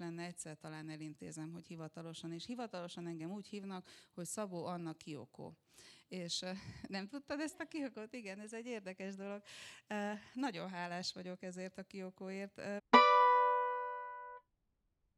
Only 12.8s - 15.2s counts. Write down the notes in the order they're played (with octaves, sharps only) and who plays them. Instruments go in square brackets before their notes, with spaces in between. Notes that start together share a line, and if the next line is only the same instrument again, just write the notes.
[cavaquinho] B4 D5 B5